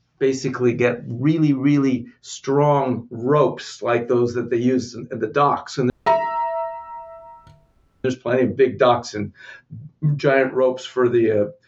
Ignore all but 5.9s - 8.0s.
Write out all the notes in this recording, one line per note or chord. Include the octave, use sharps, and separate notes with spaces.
E5 A#5